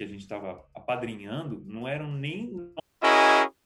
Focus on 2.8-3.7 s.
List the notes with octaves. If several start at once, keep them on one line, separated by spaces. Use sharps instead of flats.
C#4 E4 F#4 G#4 A#4 D#5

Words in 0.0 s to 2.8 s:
a gente estava apadrinhando não eram nem